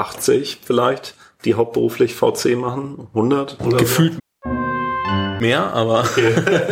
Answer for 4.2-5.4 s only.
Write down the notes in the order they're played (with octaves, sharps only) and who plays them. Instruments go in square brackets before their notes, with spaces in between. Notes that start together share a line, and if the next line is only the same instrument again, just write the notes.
[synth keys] D#2 B2 [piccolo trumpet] C5
[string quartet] G2 [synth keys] A5 F#6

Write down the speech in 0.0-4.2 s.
80 vielleicht? Die hauptberuflich VC machen? 100? Oder Gefühlt so?